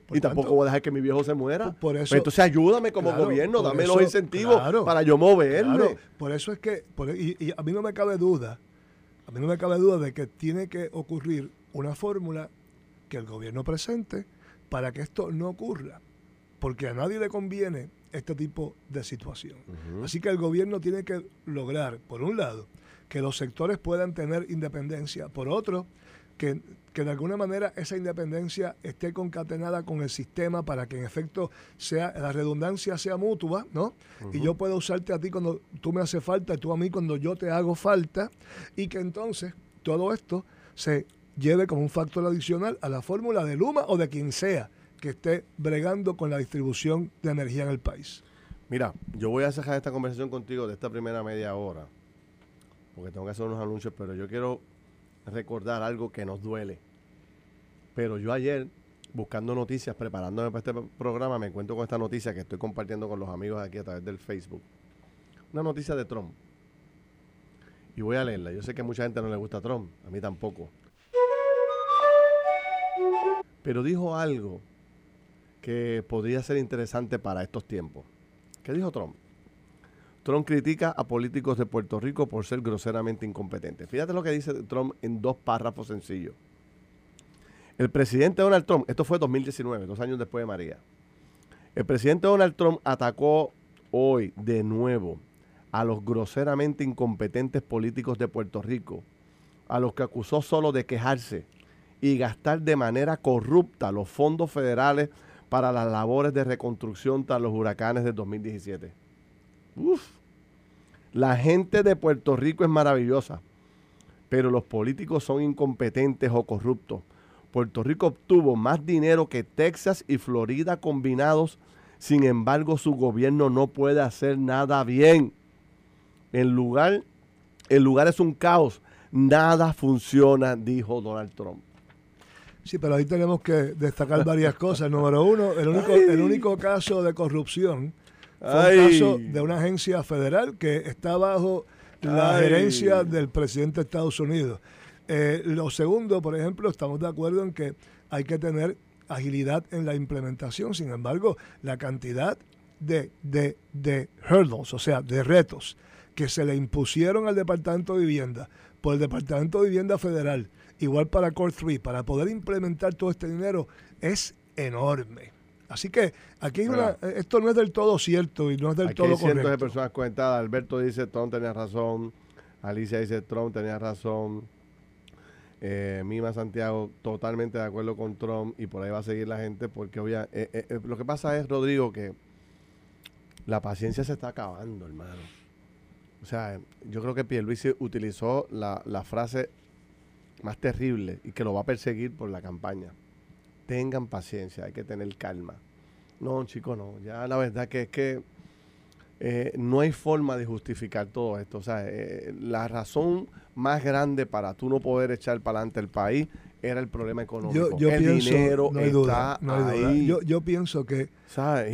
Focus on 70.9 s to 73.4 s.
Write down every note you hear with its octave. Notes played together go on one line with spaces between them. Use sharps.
B4
C#5
B4
D#6
D6
D5
F#5
F#4
A5
G4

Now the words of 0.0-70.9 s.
Por y tampoco voy a dejar que mi viejo se muera. por- por eso- Pues entonces ayúdame como Claro, gobierno, dame eso- los incentivos claro, para yo moverme. Claro, por eso es que, por- y, y a mí no me cabe duda, a mí no me cabe duda de que tiene que ocurrir una fórmula que el gobierno presente para que esto no ocurra, porque a nadie le conviene este tipo de situación. Así que el gobierno tiene que lograr, por un lado, que los sectores puedan tener independencia, por otro, que, que de alguna manera esa independencia esté concatenada con el sistema para que en efecto sea la redundancia sea mutua, ¿no? Y yo pueda usarte a ti cuando tú me haces falta y tú a mí cuando yo te hago falta y que entonces todo esto se lleve como un factor adicional a la fórmula de Luma o de quien sea que esté bregando con la distribución de energía en el país. Mira, yo voy a dejar esta conversación contigo de esta primera media hora, porque tengo que hacer unos anuncios, pero yo quiero recordar algo que nos duele. Pero yo ayer, buscando noticias, preparándome para este programa, me encuentro con esta noticia que estoy compartiendo con los amigos aquí a través del Facebook. Una noticia de Trump. Y voy a leerla. Yo sé que a mucha gente no le gusta Trump, a mí tampoco.